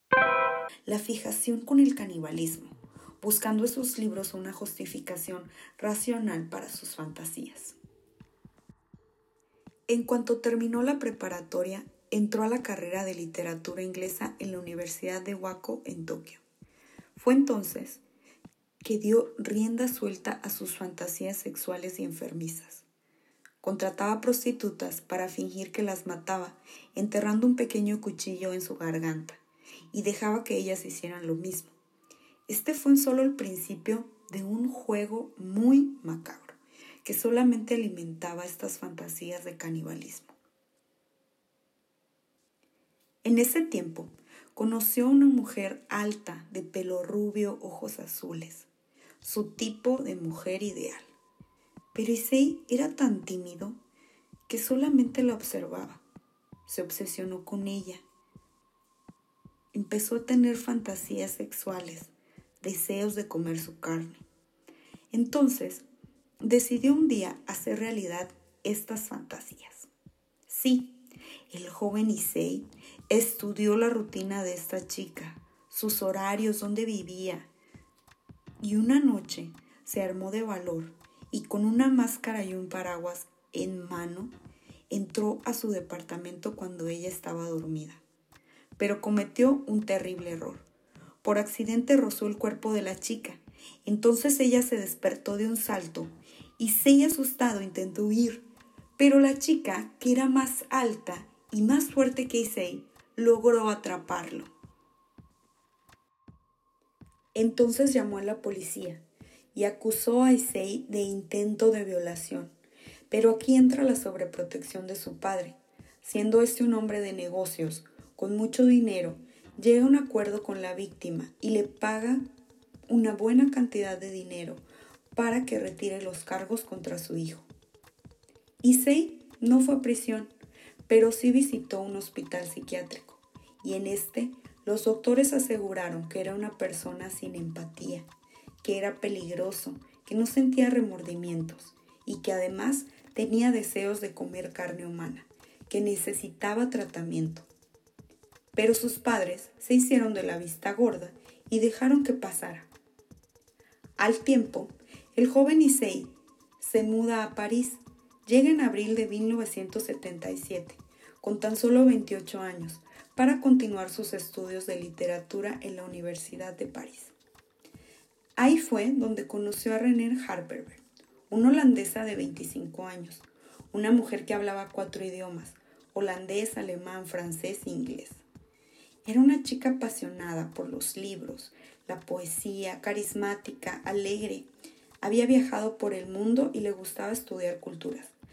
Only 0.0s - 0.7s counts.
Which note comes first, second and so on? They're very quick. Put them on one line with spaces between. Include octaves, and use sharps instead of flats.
C5 G5 E5 B4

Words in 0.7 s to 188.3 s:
la fijación con el canibalismo, buscando en sus libros una justificación racional para sus fantasías. En cuanto terminó la preparatoria, entró a la carrera de literatura inglesa en la Universidad de Wako en Tokio. Fue entonces que dio rienda suelta a sus fantasías sexuales y enfermizas. Contrataba prostitutas para fingir que las mataba, enterrando un pequeño cuchillo en su garganta, y dejaba que ellas hicieran lo mismo. Este fue solo el principio de un juego muy macabro, que solamente alimentaba estas fantasías de canibalismo. En ese tiempo, conoció a una mujer alta, de pelo rubio, ojos azules, su tipo de mujer ideal. Pero Issei era tan tímido que solamente la observaba. Se obsesionó con ella. Empezó a tener fantasías sexuales, deseos de comer su carne. Entonces, decidió un día hacer realidad estas fantasías. Sí, el joven Issei estudió la rutina de esta chica, sus horarios, dónde vivía, y una noche se armó de valor y con una máscara y un paraguas en mano entró a su departamento cuando ella estaba dormida. Pero cometió un terrible error. Por accidente rozó el cuerpo de la chica. Entonces ella se despertó de un salto y se asustado intentó huir. Pero la chica, que era más alta y más fuerte que Issei, logró atraparlo. Entonces llamó a la policía y acusó a Issei de intento de violación. Pero aquí entra la sobreprotección de su padre. Siendo este un hombre de negocios, con mucho dinero, llega a un acuerdo con la víctima y le paga una buena cantidad de dinero para que retire los cargos contra su hijo. Issei no fue a prisión, pero sí visitó un hospital psiquiátrico y en este los doctores aseguraron que era una persona sin empatía, que era peligroso, que no sentía remordimientos y que además tenía deseos de comer carne humana, que necesitaba tratamiento. Pero sus padres se hicieron de la vista gorda y dejaron que pasara. Al tiempo, el joven Issei se muda a París Llega en abril de 1977, con tan solo 28 años, para continuar sus estudios de literatura en la Universidad de París. Ahí fue donde conoció a René Harperberg, una holandesa de 25 años, una mujer que hablaba cuatro idiomas, holandés, alemán, francés e inglés. Era una chica apasionada por los libros, la poesía, carismática, alegre. Había viajado por el mundo y le gustaba estudiar culturas